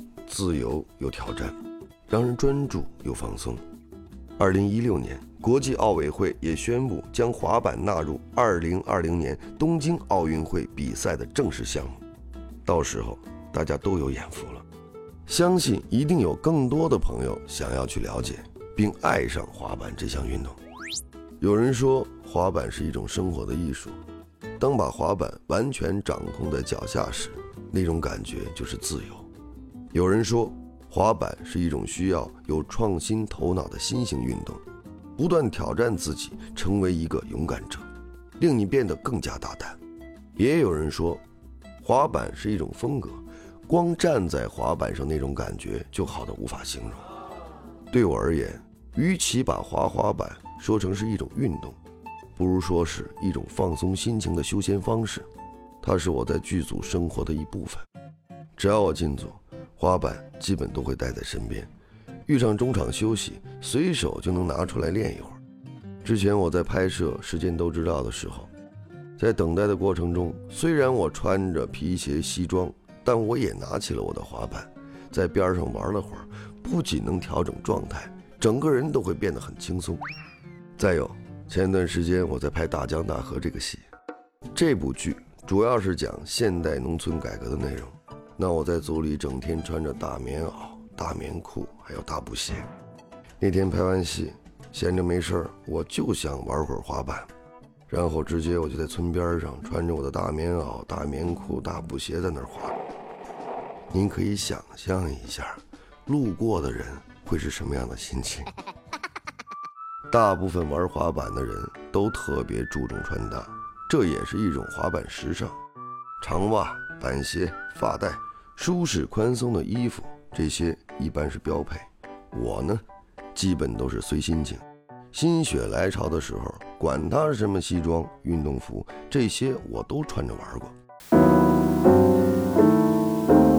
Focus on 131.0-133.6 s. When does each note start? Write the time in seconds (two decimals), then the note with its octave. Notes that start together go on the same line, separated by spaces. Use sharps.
131.12 D#2 D#3 F#3 B3 E4
131.84 G2 F#3 C4 F#4
132.56 D#3 A3 E4
133.28 D#2 D#3 A3 C4 D#4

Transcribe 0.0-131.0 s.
自由又挑战，让人专注又放松。二零一六年，国际奥委会也宣布将滑板纳入二零二零年东京奥运会比赛的正式项目。到时候大家都有眼福了，相信一定有更多的朋友想要去了解并爱上滑板这项运动。有人说，滑板是一种生活的艺术。当把滑板完全掌控在脚下时，那种感觉就是自由。有人说。滑板是一种需要有创新头脑的新型运动，不断挑战自己，成为一个勇敢者，令你变得更加大胆。也有人说，滑板是一种风格，光站在滑板上那种感觉就好的无法形容。对我而言，与其把滑滑板说成是一种运动，不如说是一种放松心情的休闲方式。它是我在剧组生活的一部分，只要我进组。滑板基本都会带在身边，遇上中场休息，随手就能拿出来练一会儿。之前我在拍摄《时间都知道》的时候，在等待的过程中，虽然我穿着皮鞋西装，但我也拿起了我的滑板，在边上玩了会儿，不仅能调整状态，整个人都会变得很轻松。再有，前段时间我在拍《大江大河》这个戏，这部剧主要是讲现代农村改革的内容。那我在组里整天穿着大棉袄、大棉裤，还有大布鞋。那天拍完戏，闲着没事儿，我就想玩会儿滑板，然后直接我就在村边上穿着我的大棉袄、大棉裤、大布鞋在那儿滑。您可以想象一下，路过的人会是什么样的心情？大部分玩滑板的人都特别注重穿搭，这也是一种滑板时尚，长袜、板鞋、发带。舒适宽松的衣服，这些一般是标配。我呢，基本都是随心情。心血来潮的时候，管它什么西装、运动服，这些我都穿着玩过。